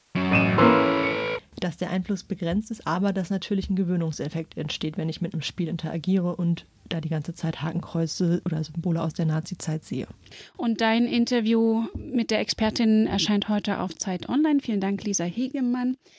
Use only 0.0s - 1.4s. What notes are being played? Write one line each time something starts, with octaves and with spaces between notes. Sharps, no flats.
F#3 C#4
A1 D#7 E7
E3 A#3 C#4 A4 B4 C6
C#7